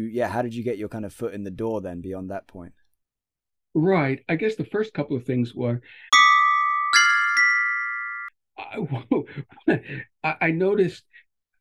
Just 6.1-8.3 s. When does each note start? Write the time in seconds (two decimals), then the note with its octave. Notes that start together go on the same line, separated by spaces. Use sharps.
6.13 D6 D#6 B6 C#7
6.93 F6 G#6 A6 C7 F#7
7.37 B6